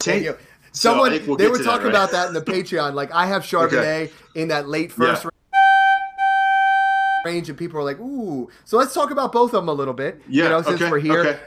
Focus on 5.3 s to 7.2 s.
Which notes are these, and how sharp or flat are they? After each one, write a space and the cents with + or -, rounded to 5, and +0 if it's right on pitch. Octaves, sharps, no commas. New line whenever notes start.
G5 -15
G5 -15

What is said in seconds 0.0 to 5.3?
Thank you. Someone so we'll they were talking that, right? about that in the Patreon. Like I have Charbonnet okay. in that late first yeah.